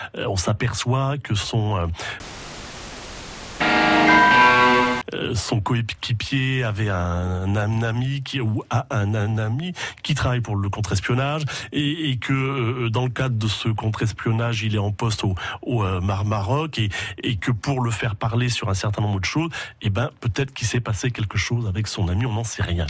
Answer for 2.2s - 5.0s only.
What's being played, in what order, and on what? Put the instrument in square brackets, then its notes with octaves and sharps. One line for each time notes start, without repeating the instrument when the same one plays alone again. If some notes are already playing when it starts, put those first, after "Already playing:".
[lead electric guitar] G#2 A#3
[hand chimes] B5 G6 C7
[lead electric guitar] B2